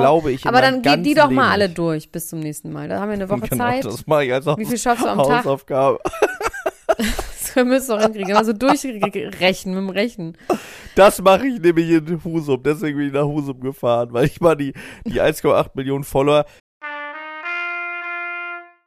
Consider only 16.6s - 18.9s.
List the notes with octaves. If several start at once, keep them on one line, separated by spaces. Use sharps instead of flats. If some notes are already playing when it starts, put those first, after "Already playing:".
D4
D#4
F4
F4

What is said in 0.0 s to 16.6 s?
glaube ich aber dann geht die doch mal alle durch bis zum nächsten Mal. Da haben wir eine Woche genau, Zeit. das mache ich als Haus Wie viel schaffst du am Tag? Hausaufgabe. Müssen wir doch hinkriegen. Immer so durchrechnen mit dem Rechen. Das mache ich nämlich in Husum. Deswegen bin ich nach Husum gefahren, weil ich mal die, die 1,8 Millionen Follower,